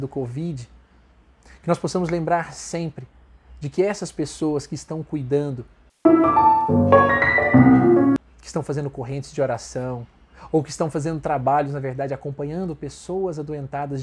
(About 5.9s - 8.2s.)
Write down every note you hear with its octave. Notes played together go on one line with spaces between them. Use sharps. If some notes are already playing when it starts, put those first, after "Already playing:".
E4
D6
A5
G1
C#5
A#6
B6
D5
C2
A#2
C#4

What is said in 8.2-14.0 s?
que estão fazendo correntes de oração, ou que estão fazendo trabalhos, na verdade, acompanhando pessoas adoentadas